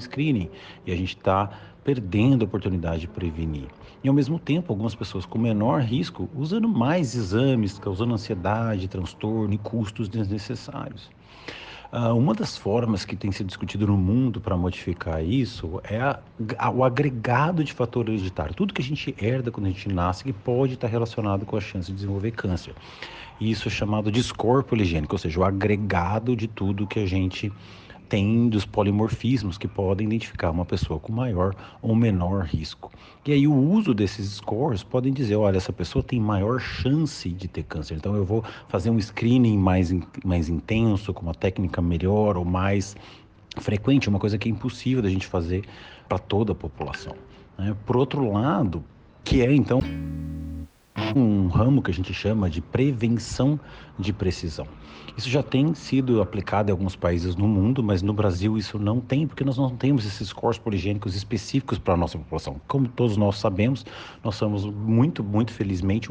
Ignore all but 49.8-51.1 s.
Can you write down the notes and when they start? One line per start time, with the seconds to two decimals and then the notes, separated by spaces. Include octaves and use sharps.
49.81 D#2 D#3 C#4
50.98 G#2 E4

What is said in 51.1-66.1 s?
um ramo que a gente chama de prevenção de precisão. Isso já tem sido aplicado em alguns países no mundo, mas no Brasil isso não tem, porque nós não temos esses corpos poligênicos específicos para a nossa população. Como todos nós sabemos, nós somos muito, muito felizmente